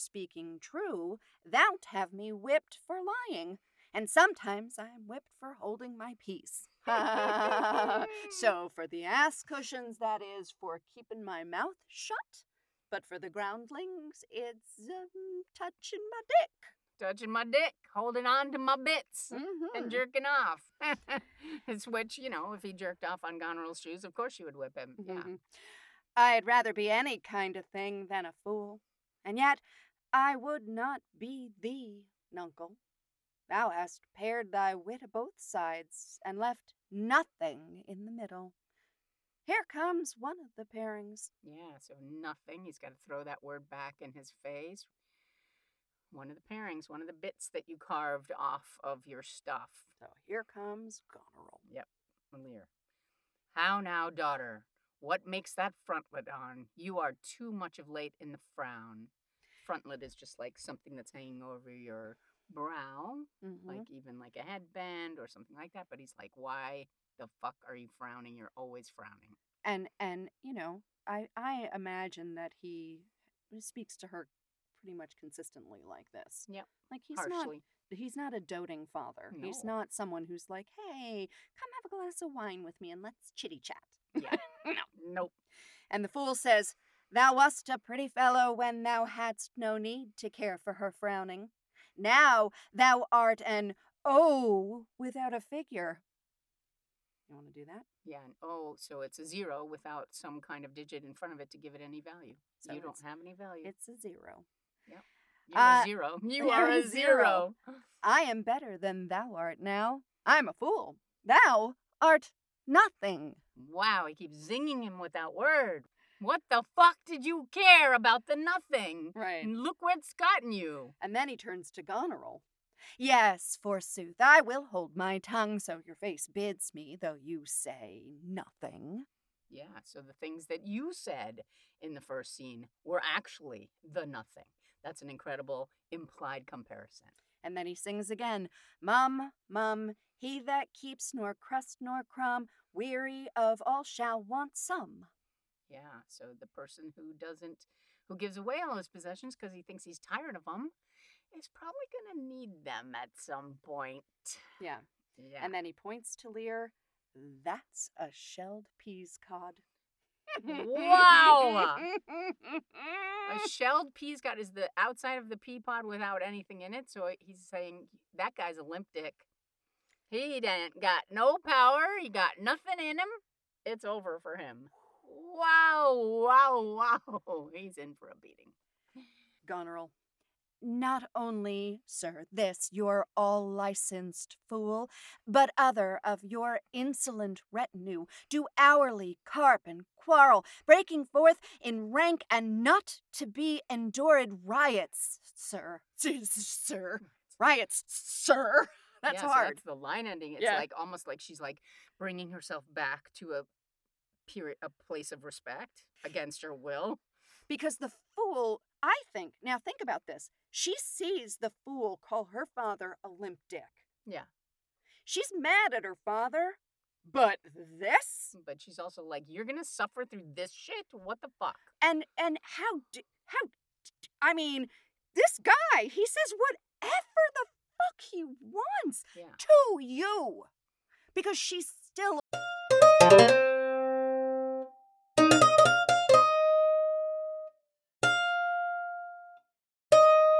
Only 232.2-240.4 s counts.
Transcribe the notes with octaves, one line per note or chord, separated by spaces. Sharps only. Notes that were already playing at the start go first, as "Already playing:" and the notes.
F5
C5
D#5
F3
G3
A#3
C4
D#4
F5
D#5
D#5
F5
F5
C5
D#5
F5
D#5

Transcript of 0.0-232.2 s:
speaking true, thou'lt have me whipped for lying, and sometimes I am whipped for holding my peace. so, for the ass cushions, that is for keeping my mouth shut, but for the groundlings, it's um, touching my dick. Touching my dick, holding on to my bits. Mhm. And jerking off. it's which, you know, if he jerked off on Goneril's shoes, of course you would whip him. Yeah. Mhm. I'd rather be any kind of thing than a fool, and yet I would not be thee, nuncle. Thou hast pared thy wit o' both sides, and left nothing in the middle. Here comes one of the pairings. Yeah, so nothing. He's got to throw that word back in his face. One of the pairings, one of the bits that you carved off of your stuff. So here comes Goneril. Yep, Lear. How now, daughter? What makes that frontlet on? You are too much of late in the frown. Frontlet is just like something that's hanging over your brow, Mhm. like even like a headband or something like that. But he's like, why the fuck are you frowning? You're always frowning. and and you know, I I imagine that he speaks to her pretty much consistently like this. Yep. Like he's not he's not a doting father. He's not someone who's like, "Hey, come have a glass of wine with me and let's chitty chat." Yeah. no. Nope. And the fool says, "Thou wast a pretty fellow when thou hadst no need to care for her frowning. Now thou art an O without a figure." You want to do that? Yeah, and oh, so it's a zero without some kind of digit in front of it to give it any value. So you don't have any value. It's a zero. You're uh, a zero. You you're a a zero. I am better than thou art now. I'm a fool. Thou art nothing. Wow, he keeps zinging him with that word. What the fuck did you care about the nothing? Right. And look where it's gotten you. And then he turns to Goneril. Yes, forsooth, I will hold my tongue, so your face bids me, though you say nothing. Yeah, so the things that you said in the first scene were actually the nothing. That's an incredible implied comparison. And then he sings again, Mum, mum, he that keeps nor crust nor crumb, weary of all shall want some. Yeah, so the person who doesn't, who gives away all his possessions because he thinks he's tired of them, is probably going to need them at some point. Yeah. Yeah. And then he points to Lear. That's a shelled peascod. Wow. a shelled peascod is the outside of the pea pod without anything in it. So he's saying that guy's a limp dick. He didn't got no power. He got nothing in him. It's over for him. Wow, wow, wow. He's in for a beating. Goneril. Not only, sir, this your all licensed fool, but other of your insolent retinue do hourly carp and quarrel, breaking forth in rank and not to be endured riots, sir. sir. Riots, sir. That's yeah, so hard. that's the line ending. It's Yeah. like almost like she's like bringing herself back to a period, a place of respect against her will. Because the fool, I think, now think about this. She sees the fool call her father a limp dick. Yeah. She's mad at her father, but this But she's also like, you're gonna suffer through this shit. What the fuck? and and how d- how i mean, this guy, he says whatever the fuck he wants Yeah. to you. Because she's still